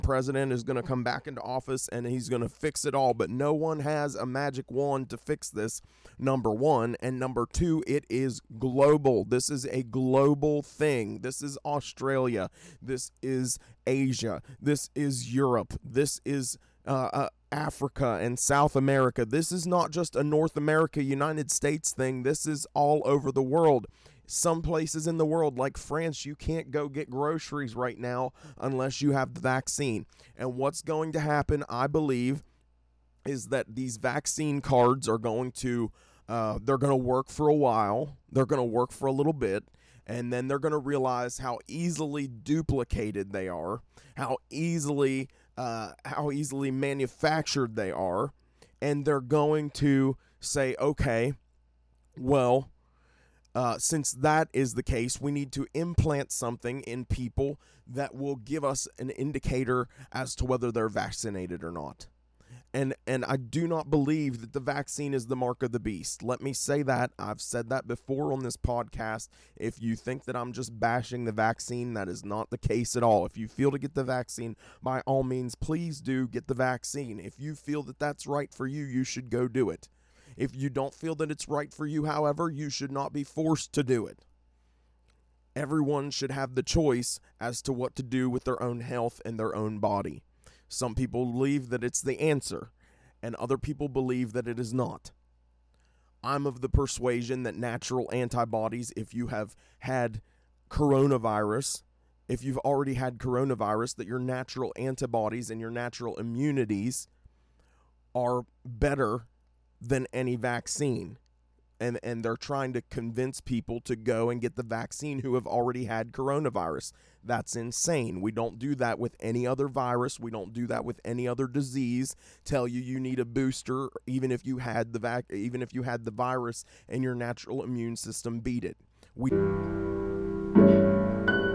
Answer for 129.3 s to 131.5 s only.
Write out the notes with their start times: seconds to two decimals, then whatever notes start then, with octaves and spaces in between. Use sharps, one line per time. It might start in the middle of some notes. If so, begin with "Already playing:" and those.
Already playing: G2 E3 G3
130.55 G2 E3 A3 C#4
131.28 F#6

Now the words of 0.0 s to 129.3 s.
president is going to come back into office and he's going to fix it all. But no one has a magic wand to fix this, number one. And number two, it is global. This is a global thing. This is Australia. This is Asia. This is Europe. This is. Uh, uh, Africa and South America. This is not just a North America, United States thing. This is all over the world. Some places in the world, like France, you can't go get groceries right now unless you have the vaccine. And what's going to happen, I believe, is that these vaccine cards are going to uh, they're going to work for a while. They're going to work for a little bit and then they're going to realize how easily duplicated they are, how easily uh, how easily manufactured they are, and they're going to say, okay, well, uh, since that is the case, we need to implant something in people that will give us an indicator as to whether they're vaccinated or not and and I do not believe that the vaccine is the mark of the beast. Let me say that. I've said that before on this podcast. If you think that I'm just bashing the vaccine, that is not the case at all. If you feel to get the vaccine, by all means, please do get the vaccine. If you feel that that's right for you, you should go do it. If you don't feel that it's right for you, however, you should not be forced to do it. Everyone should have the choice as to what to do with their own health and their own body. Some people believe that it's the answer, and other people believe that it is not. I'm of the persuasion that natural antibodies, if you have had coronavirus, if you've already had coronavirus, that your natural antibodies and your natural immunities are better than any vaccine and and they're trying to convince people to go and get the vaccine who have already had coronavirus. That's insane. We don't do that with any other virus. We don't do that with any other disease. Tell you you need a booster even if you had the vac- even if you had the virus and your natural immune system beat it. We